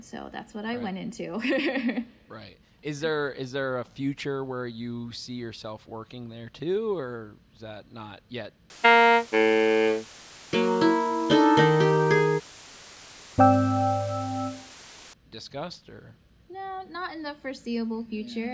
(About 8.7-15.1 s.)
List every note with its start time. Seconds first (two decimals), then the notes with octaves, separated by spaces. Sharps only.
8.84 A#3
9.33 A2
10.53 F#3 A#3
10.81 E4
11.30 D4 D#4 A4
11.57 D#3 D#4
11.80 G4
12.11 G#4
13.38 G#2 C4 D5 G5 E6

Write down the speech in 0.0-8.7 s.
So that's what I Right. went into. Right. Is there is there a future where you see yourself working there too, or is that not yet